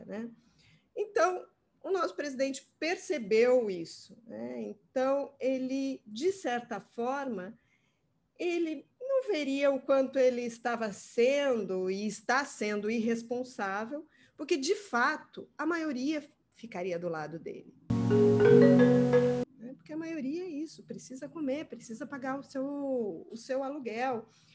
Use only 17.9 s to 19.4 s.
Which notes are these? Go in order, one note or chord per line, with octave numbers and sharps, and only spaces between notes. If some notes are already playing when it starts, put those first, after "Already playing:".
Already playing: A#2 F#3 A#3 C#4
G#4
G#4
C#3 F#3 B3 A#4
C#5
B4
B3 B4